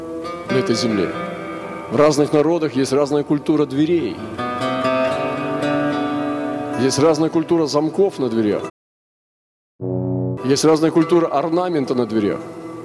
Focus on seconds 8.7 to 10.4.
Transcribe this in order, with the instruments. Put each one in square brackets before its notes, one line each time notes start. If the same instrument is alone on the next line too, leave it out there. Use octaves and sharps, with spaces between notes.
[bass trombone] F#2 [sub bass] B2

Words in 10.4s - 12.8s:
Есть разная культура орнамента на дверях.